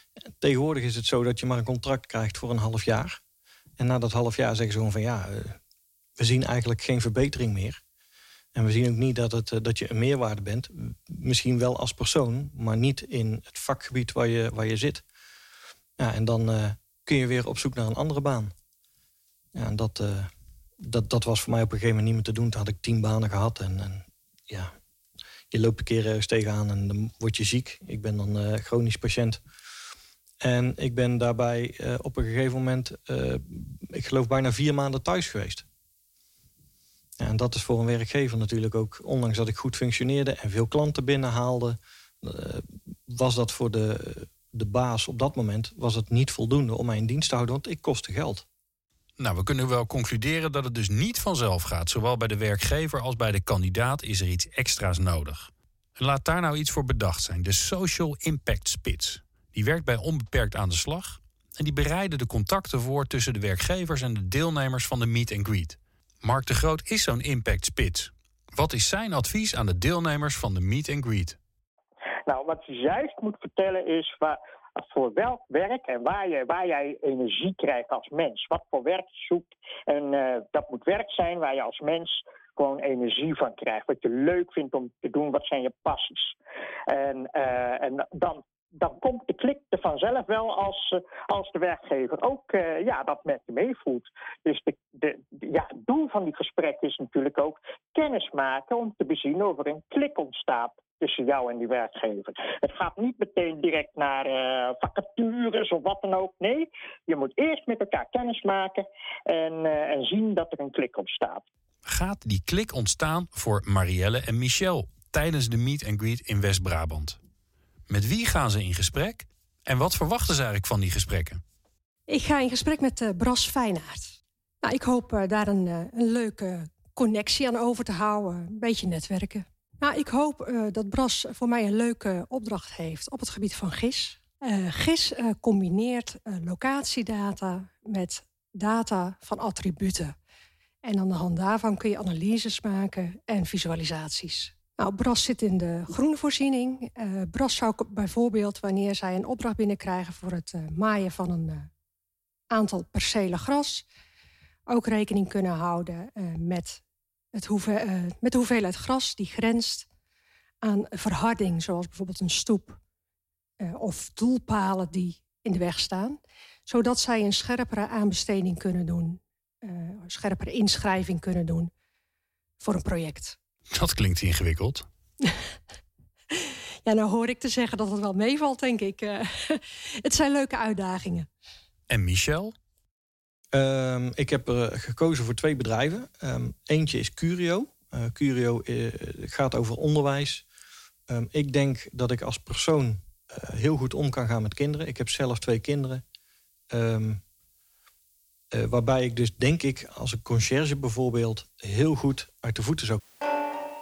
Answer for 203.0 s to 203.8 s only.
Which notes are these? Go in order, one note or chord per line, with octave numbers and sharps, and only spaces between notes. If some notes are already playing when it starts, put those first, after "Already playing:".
C#3 F#3 D4
A#5